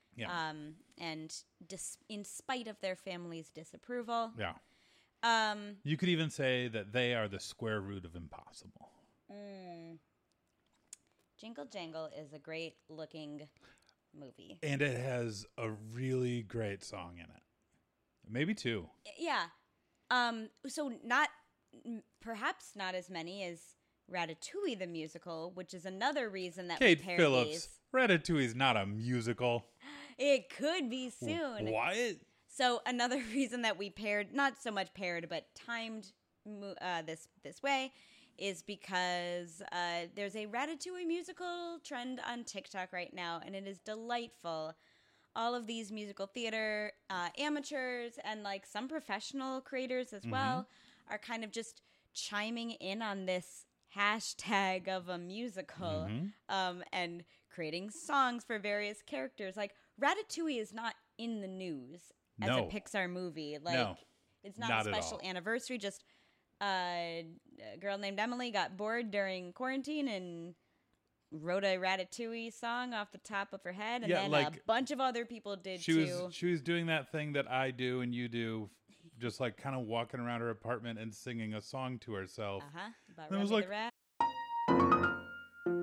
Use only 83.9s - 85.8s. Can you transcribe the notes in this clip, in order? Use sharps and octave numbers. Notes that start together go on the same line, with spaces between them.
A#5
F#1 F2 F3 B5
C#6
D#6
F6
F3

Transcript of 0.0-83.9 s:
Yeah. Um, and dis- in spite of their family's disapproval. Yeah. Um, You could even say that they are the square root of impossible. Jingle Jangle is a great looking movie. And it has a really great song in it. Maybe two. Yeah. Um. So not perhaps not as many as Ratatouille the musical, which is another reason that Kate Phillips. these. Ratatouille is not a musical. It could be soon. What? So another reason that we paired, not so much paired, but timed uh, this this way, is because uh, there's a Ratatouille musical trend on TikTok right now, and it is delightful. All of these musical theater uh, amateurs and like some professional creators as well are kind of just chiming in on this hashtag of a musical um, and creating songs for various characters. Like Ratatouille is not in the news as No. a Pixar movie. Like No. it's not, Not a special anniversary. Just uh, a girl named Emily got bored during quarantine and wrote a Ratatouille song off the top of her head, and Yeah, then a bunch of other people did She too. was she was doing that thing that I do and you do, just like kind of walking around her apartment and singing a song to herself. uh huh. About And I was like.